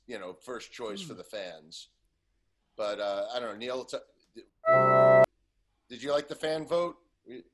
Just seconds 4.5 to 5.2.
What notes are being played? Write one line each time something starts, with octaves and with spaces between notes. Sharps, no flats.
D2 C3 G3 C4 E5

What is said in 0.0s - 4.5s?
You know, first choice Hmm. for the fans. But uh, I don't know, Neal.